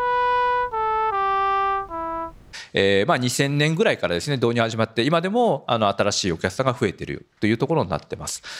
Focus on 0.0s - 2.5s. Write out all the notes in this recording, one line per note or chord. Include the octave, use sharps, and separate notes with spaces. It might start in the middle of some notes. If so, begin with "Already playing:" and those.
Already playing: B4
A4
G4
E4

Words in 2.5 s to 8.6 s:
えーまあ、2000年ぐらいからですね導入始まって今でもあの新しいお客さんが増えているというところになってます。